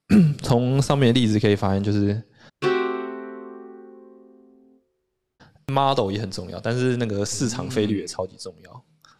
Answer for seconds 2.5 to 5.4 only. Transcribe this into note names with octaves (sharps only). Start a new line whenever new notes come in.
A3 C4 F#4 G4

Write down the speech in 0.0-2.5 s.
从上面的例子可以发现，就是